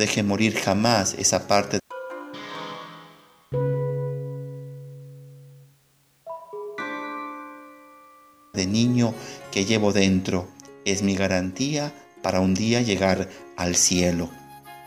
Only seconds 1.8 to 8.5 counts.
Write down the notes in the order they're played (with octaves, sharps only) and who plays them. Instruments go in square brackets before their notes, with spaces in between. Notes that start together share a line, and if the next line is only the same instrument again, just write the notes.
[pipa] B4 [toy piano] C5 D6
[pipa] C4 F4 [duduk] D4
[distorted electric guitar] D3 G#3
[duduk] E3 [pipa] D#4 C#6
[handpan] C#3 B4
[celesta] E5 B5
G#4
[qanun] D4 C5 C#6 [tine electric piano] D6 B6 [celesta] F#6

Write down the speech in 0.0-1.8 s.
deje morir jamás esa parte